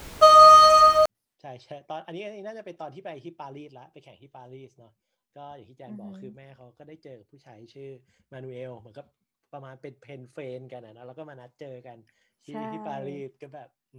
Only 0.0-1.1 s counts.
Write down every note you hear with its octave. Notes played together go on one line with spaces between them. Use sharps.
D#5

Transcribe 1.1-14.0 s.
ใช่ใช่ตอนอันนี้อันนี้น่าจะเป็นตอนที่ไปที่ปารีสละไปแข่งที่ปารีสเนาะก็อย่างที่แจนบอกคือแม่เขาก็ได้เจอผู้ชายชื่อมานูเอลเหมือนกับประมาณเป็นเพนเฟนกันนะแล้วก็มานัดเจอกันที่ที่ปารีสก็แบบ